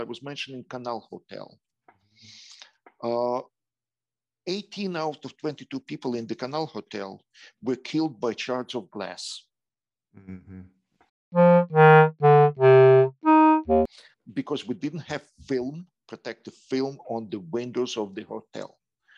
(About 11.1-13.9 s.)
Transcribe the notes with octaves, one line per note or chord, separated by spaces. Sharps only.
F3
D#3
D3
C3
D#4
D#2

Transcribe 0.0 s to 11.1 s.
I was mentioning canal hotel. Uh, 18 out of 22 people in the canal hotel were killed by shards of glass. Mm-hmm.